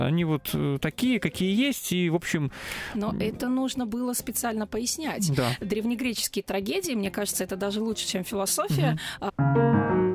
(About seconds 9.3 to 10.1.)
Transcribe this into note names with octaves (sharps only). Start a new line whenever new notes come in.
C#3
A#3
G#2
F#3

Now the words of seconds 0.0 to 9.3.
Они вот э, такие, какие есть, и, в общем... Но это нужно было специально пояснять. Да. Древнегреческие трагедии, мне кажется, это даже лучше, чем философия, угу.